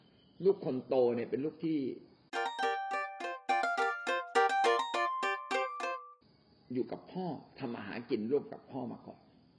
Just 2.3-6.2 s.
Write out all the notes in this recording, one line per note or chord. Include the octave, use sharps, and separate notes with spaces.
F4 A#4 D5 G5
A#5
G4 A#4 D5 G5
G4 D5
F4 C5
F4 D5 G5
F5
G4 A#4 D5 F5
F4 C5
G4 A#4 D5 G5
G5
F4 A#4 D5 C6
A#5
F4 D5 C6
G4 D5
G4 C5 D6
F4 C5